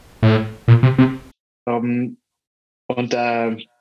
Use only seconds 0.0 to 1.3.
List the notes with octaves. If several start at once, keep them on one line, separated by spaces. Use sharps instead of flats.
A2
A#2
C3
C3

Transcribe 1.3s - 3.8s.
Ähm, und da